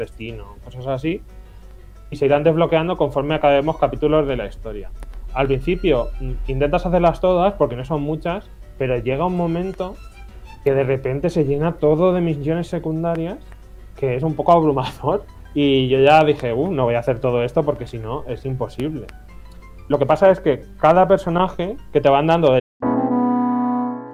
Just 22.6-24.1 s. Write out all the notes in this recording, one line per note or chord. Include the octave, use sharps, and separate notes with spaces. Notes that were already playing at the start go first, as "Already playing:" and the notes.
B2 G#3 B3 C#4 E4
C4
B3